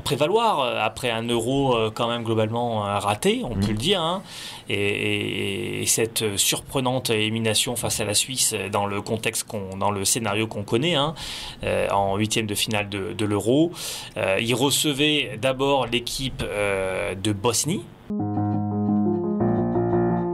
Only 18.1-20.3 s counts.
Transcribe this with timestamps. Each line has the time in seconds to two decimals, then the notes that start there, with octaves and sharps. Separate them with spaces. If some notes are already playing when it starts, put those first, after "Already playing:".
Already playing: G#3
18.19 G#2
18.37 G#2
18.54 G#2
18.71 G#3
18.88 G#2
19.05 F3
19.23 G#3
19.40 A#1
19.58 A#1
19.75 A#1
19.92 A#1
20.10 F3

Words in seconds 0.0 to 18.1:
prévaloir euh, après un euro quand même globalement raté, on peut mmh. le dire, hein. et, cette surprenante élimination face à la Suisse dans le contexte qu'on, dans le scénario qu'on connaît, hein, en huitième de finale de, de l'euro. il recevait d'abord l'équipe de Bosnie